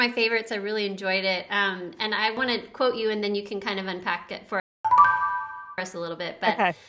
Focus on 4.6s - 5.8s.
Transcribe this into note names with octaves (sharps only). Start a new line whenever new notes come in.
A5
B5
D6
G6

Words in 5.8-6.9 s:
us a little bit. But okay.